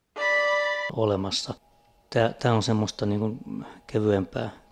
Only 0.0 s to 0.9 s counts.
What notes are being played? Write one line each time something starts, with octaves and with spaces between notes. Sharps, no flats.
D5 B5